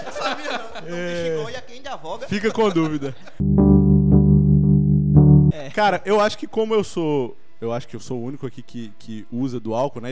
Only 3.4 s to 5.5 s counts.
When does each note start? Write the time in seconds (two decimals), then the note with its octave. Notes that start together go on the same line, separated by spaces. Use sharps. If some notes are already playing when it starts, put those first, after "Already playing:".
Already playing: D2 D3 G3
3.58 D2 D3 G3
4.11 D2 D3 G3
4.63 D2 D3 G3
5.16 D2 D3 F#3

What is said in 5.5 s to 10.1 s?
Cara, eu acho que como eu sou. Eu acho que eu sou o único aqui que, que usa do álcool, né?